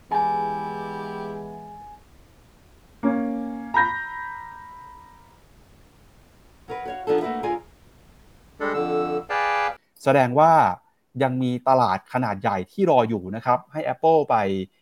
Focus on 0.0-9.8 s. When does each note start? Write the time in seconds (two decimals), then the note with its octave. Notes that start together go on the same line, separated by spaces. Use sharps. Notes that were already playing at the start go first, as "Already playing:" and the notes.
0.11 E3 G#3 B3 E4 G4 G#4 G#5 A5
3.03 A#3 C#4
3.74 A#5 B5 G6 A#6
6.68 F#3 A#4 B4
6.85 F#4 C#5 F5
7.07 F3 F#3 B3 D4 D#4 A4
7.21 A3 A#3 F#4 B4 E5
7.43 D2 F4 G#4 A#4 F5 G#5
8.60 G3 G#3 D4 A4
8.74 F2 D3 E6
9.30 G#4 B4 D5 F5 G5 A5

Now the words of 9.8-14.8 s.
แสดงว่า ยังมีตลาดขนาดใหญ่ที่รออยู่นะครับให้ Apple ไป